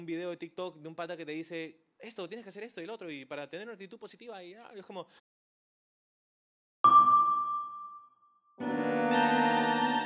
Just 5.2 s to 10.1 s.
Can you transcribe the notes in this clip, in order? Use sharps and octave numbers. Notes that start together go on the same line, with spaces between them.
D6
D#3 F#3 A#3 B3 D4
A5 A#5 G6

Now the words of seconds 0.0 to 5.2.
video de TikTok de un pata que te dice, esto, tienes que hacer esto y lo otro, y para tener una actitud positiva, y ah, es como,